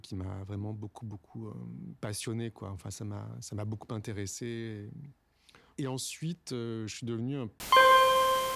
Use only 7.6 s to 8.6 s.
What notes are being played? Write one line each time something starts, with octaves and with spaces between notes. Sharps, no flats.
C5 C6